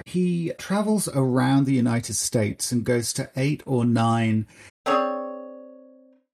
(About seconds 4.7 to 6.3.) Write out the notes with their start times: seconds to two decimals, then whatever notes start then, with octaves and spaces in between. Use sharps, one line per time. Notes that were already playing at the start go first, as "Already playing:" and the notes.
4.86 C4 D4 G#4 C#5